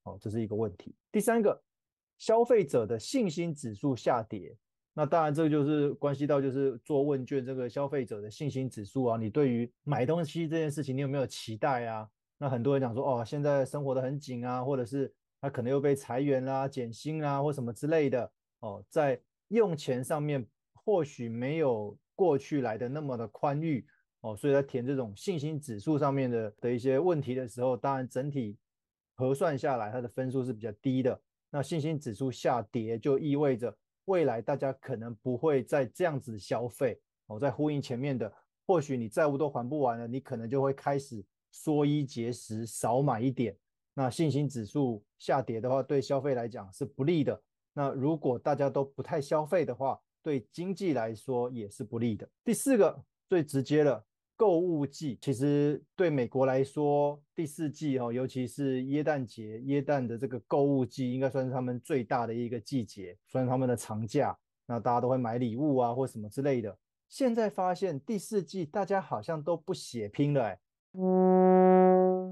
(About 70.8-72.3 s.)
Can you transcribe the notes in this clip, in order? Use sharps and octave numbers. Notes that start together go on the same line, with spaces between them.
F#3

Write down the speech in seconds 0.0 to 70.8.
哦，这是一个问题。第三个，消费者的信心指数下跌，那当然这个就是关系到就是做问卷这个消费者的信心指数啊，你对于买东西这件事情，你有没有期待啊？那很多人讲说，哦，现在生活得很紧啊，或者是他可能又被裁员啦、减薪啊，或什么之类的，哦，在用钱上面或许没有过去来的那么的宽裕，哦，所以在填这种信心指数上面的的一些问题的时候，当然整体核算下来，它的分数是比较低的。那信心指数下跌，就意味着未来大家可能不会再这样子消费。哦，在呼应前面的，或许你债务都还不完了，你可能就会开始。缩衣节食，少买一点。那信心指数下跌的话，对消费来讲是不利的。那如果大家都不太消费的话，对经济来说也是不利的。第四个最直接的购物季，其实对美国来说，第四季哦，尤其是耶诞节，耶诞的这个购物季，应该算是他们最大的一个季节，算是他们的长假。那大家都会买礼物啊，或什么之类的。现在发现第四季大家好像都不血拼了，